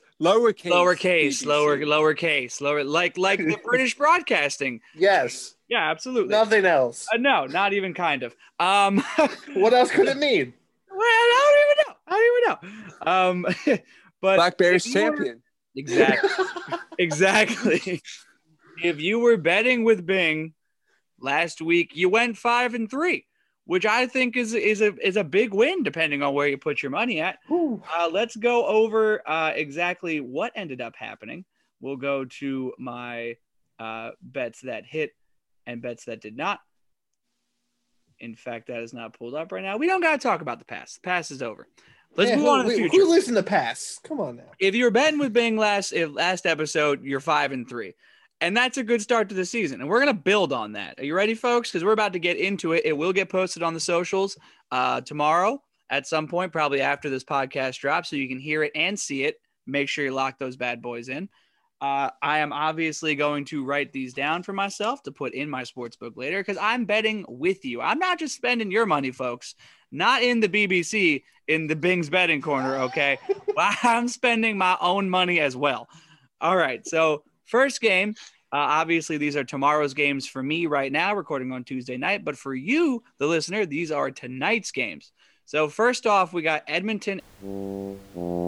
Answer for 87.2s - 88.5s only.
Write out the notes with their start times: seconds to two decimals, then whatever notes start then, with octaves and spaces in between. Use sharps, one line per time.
87.41 G2
88.15 F2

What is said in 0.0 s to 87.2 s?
uh, Lowercase. lowercase, BBC. lower, lowercase, lower, like like the British broadcasting. Yes. Yeah, absolutely. Nothing else. Uh, no, not even kind of. Um, What else could it mean? well, I don't even know. I don't even know. Um, but Black Bears you were- champion. Exactly. exactly. if you were betting with Bing last week, you went five and three, which I think is is a is a big win depending on where you put your money at. Uh, let's go over uh, exactly what ended up happening. We'll go to my uh, bets that hit and bets that did not. In fact, that is not pulled up right now. We don't got to talk about the past. The past is over. Let's Yeah, move who, on to the future Who lives in the past? Come on now. if you were betting with Bing last if last episode, you're five and three. And that's a good start to the season. And we're gonna build on that. Are you ready, folks? Because we're about to get into it. It will get posted on the socials uh, tomorrow at some point, probably after this podcast drops, so you can hear it and see it. Make sure you lock those bad boys in. Uh, I am obviously going to write these down for myself to put in my sports book later because I'm betting with you. I'm not just spending your money, folks. Not in the BBC, in the Bing's betting corner. Okay, I'm spending my own money as well. All right. So first game. Uh, obviously, these are tomorrow's games for me right now, recording on Tuesday night. But for you, the listener, these are tonight's games. So first off, we got Edmonton